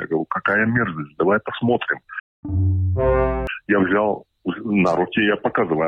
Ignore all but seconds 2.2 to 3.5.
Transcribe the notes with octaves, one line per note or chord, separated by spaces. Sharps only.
F#2 D4
A#1 C3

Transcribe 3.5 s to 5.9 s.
Я взял на руке я показываю.